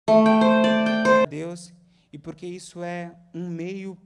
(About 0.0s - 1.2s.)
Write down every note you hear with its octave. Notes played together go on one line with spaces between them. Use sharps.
A3
G5
C5
D5
G5
C5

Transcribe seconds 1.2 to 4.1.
Deus e porque isso é um meio